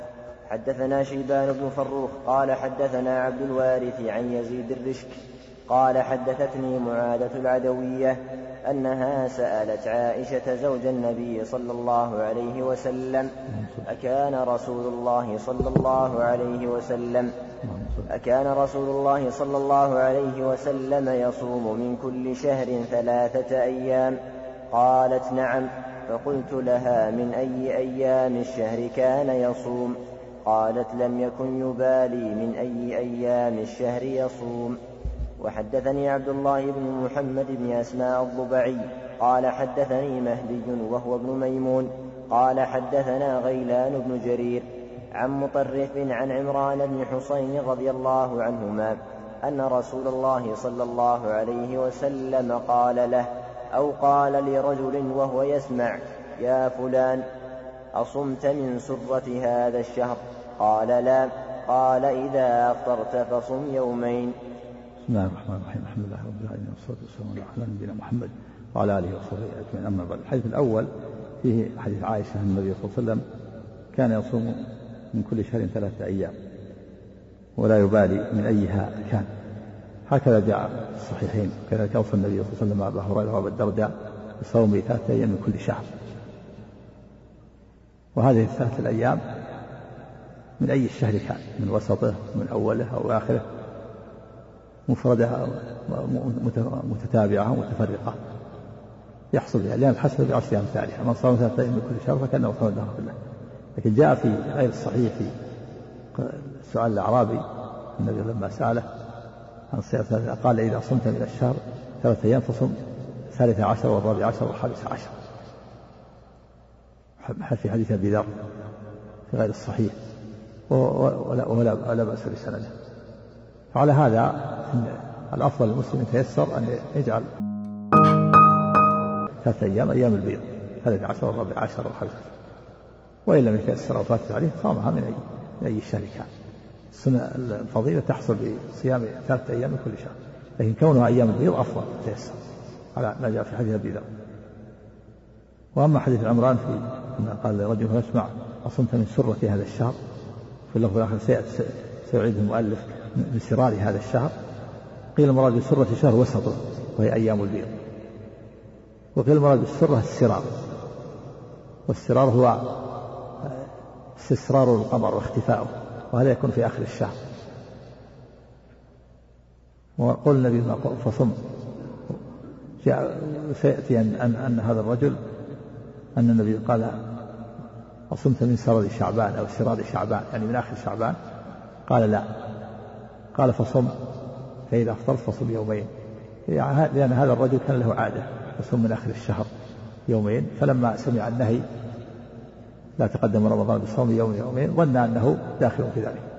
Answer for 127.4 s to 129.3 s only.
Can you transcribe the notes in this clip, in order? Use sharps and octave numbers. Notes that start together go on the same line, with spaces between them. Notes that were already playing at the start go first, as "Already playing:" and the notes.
Already playing: G#2
G#2 D#3 D#6
D#6
D#6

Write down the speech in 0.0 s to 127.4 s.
حدثنا شيبان بن فروخ قال حدثنا عبد الوارث عن يزيد الرشك قال حدثتني معاذة العدوية أنها سألت عائشة زوج النبي صلى الله عليه وسلم أكان رسول الله صلى الله عليه وسلم أكان رسول الله صلى الله عليه وسلم يصوم من كل شهر ثلاثة أيام. قالت نعم فقلت لها من أي أيام الشهر كان يصوم؟ قالت لم يكن يبالي من أي أيام الشهر يصوم. وحدثني عبد الله بن محمد بن أسماء الضبعي قال حدثني مهدي وهو ابن ميمون قال حدثنا غيلان بن جرير عن مطرف عن عمران بن حسين رضي الله عنهما أن رسول الله صلى الله عليه وسلم قال له أو قال لرجل وهو يسمع يا فلان أصمت من سرة هذا الشهر؟ قال لا. قال إذا أفطرت فصم يومين. بسم الله الرحمن الرحيم. الحمد لله رب العالمين والصلاة والسلام على نبينا محمد وعلى آله وصحبه أجمعين. أما بعد الحديث الأول فيه حديث عائشة أن النبي صلى الله عليه وسلم كان يصوم من كل شهر ثلاثة أيام ولا يبالي من أيها كان. هكذا جاء في الصحيحين كذلك أوصى النبي صلى الله عليه وسلم أبا هريرة وأبا الدرداء بصوم ثلاثة أيام من كل شهر. وهذه الثلاثة الأيام من أي الشهر كان؟ من وسطه من أوله أو آخره؟ مفردة متتابعة ومتفرقة يحصل بها لأن الحسنة بعشر أمثالها من صام ثلاثة أيام من كل شهر فكأنه صام الدهر كله لكن جاء في غير الصحيح في سؤال الأعرابي النبي لما سأله عن صيام ثلاثة قال إذا صمت من الشهر ثلاثة أيام فصم الثالثة عشر والرابع عشر والخامس عشر. في حديث أبي ذر؟ في غير الصحيح. ولا, ولا بأس بسنده. فعلى هذا الأفضل للمسلم يتيسر أن يجعل